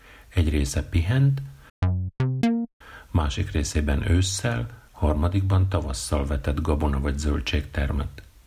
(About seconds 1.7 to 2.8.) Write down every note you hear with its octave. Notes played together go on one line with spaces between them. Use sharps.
F#2
C3
A#3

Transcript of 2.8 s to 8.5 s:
másik részében ősszel, harmadikban tavasszal vetett gabona vagy zöldség